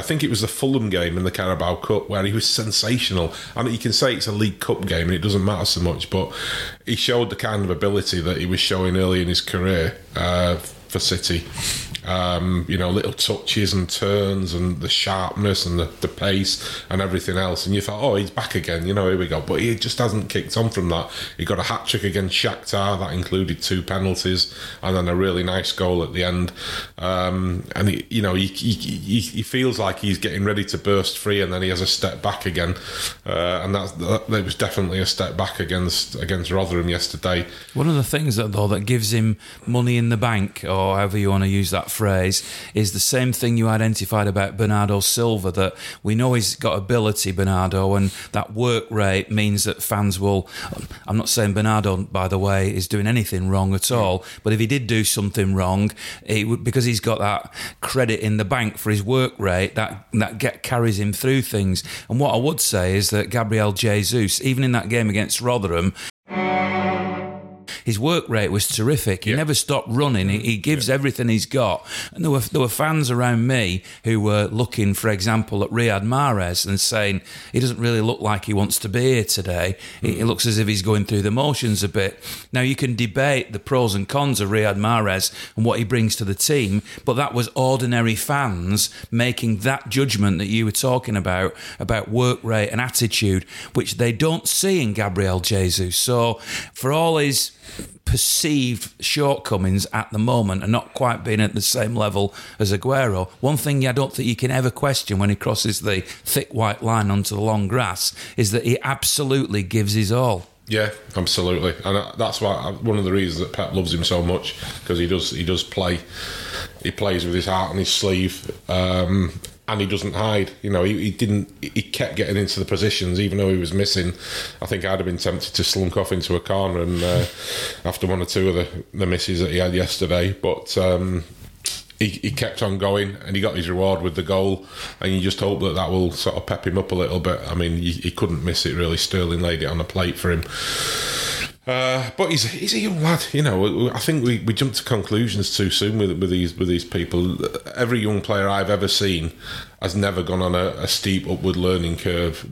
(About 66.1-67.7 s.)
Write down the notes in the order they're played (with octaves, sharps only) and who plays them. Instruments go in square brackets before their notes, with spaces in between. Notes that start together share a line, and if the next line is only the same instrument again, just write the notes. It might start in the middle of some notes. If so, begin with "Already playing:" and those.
[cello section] G2 D3 F#3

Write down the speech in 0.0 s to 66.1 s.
I think it was the Fulham game in the Carabao Cup where he was sensational. And you can say it's a League Cup game and it doesn't matter so much, but he showed the kind of ability that he was showing early in his career. Uh, for City. Um, you know, little touches and turns and the sharpness and the, the, pace and everything else. And you thought, oh, he's back again. You know, here we go. But he just hasn't kicked on from that. He got a hat trick against Shakhtar that included two penalties and then a really nice goal at the end. Um, and he, you know, he, he, he, feels like he's getting ready to burst free, and then he has a step back again. Uh, and that, that was definitely a step back against against Rotherham yesterday. One of the things that though that gives him money in the bank, or however you want to use that phrase, is the same thing you identified about Bernardo Silva that we know he's got ability, Bernardo, and that work rate means that fans will. I'm not saying Bernardo, by the way, is doing anything wrong at all, but if he did do something wrong, it would, because he's got that credit in the bank for his work rate, that that get, carries him through things. And what I would say is that Gabriel Jesus, even in that game against Rotherham,